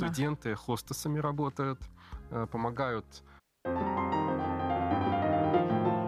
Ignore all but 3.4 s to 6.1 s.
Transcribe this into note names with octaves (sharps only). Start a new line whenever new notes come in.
F2 C5
A5
G3
A#5
F2 C6
D#3 A#5
F2 C5
G5
F2
A5
F2 G5
F5
F2
F5
G2 G5
G5
G3
F5
D#3 D#5
F5
D#3
G5
F3 F5
A2 G5
F3 A5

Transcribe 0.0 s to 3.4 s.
Студенты хостесами работают, э, помогают